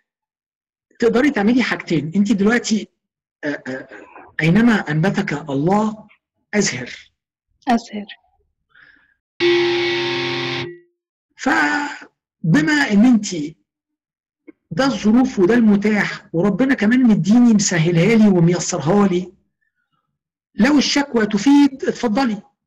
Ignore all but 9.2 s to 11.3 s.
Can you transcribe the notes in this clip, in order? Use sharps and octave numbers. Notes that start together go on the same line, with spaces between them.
C3 C#4 F4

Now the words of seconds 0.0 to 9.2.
تقدري تعملي حاجتين. أنت دلوقتي آه، آه، أينما أنبتك الله أزهر. أزهر.